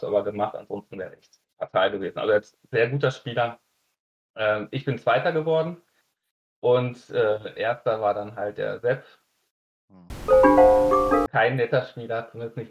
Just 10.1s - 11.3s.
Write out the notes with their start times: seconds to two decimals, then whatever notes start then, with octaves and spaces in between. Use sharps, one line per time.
10.28 A4 C5 G#5
10.43 D4 F4 G4 G#5 B5
10.57 C5 F5 F#5 A5
10.91 G4 D6
11.11 D4 A4 A#4 F5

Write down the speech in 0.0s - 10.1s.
aber gemacht, ansonsten wäre ich fatal gewesen. Also jetzt sehr guter Spieler. Ähm, ich bin Zweiter geworden und äh, Erster war dann halt der Sepp. Hm.